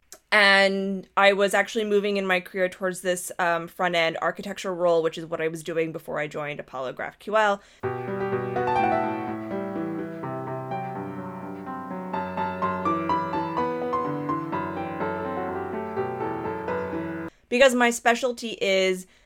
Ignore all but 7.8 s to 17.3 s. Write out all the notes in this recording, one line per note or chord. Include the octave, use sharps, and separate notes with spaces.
B2 G4
G3
G4
B2
B3 F#4
A5
G5
A2 F#5
E5
A2
A2
G3
E3
E3
C3
C3
F#3 G5
G2
F#3
G2
C4
F#3
F#2 A5
F#2 A5
F#2 C6
E3 D6
E3 B5
E3 A5
B3 B5
B3
C6
D3
E3 C6
F#2 B5
E3 G5
F#2 A4
A4
C4
F#4
F#2
G4
A3 G4
B2 G4
E2 A4
F#2 A4
F#2 B4
E3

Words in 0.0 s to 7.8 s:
And I was actually moving in my career towards this um, front end architecture role, which is what I was doing before I joined Apollo GraphQL,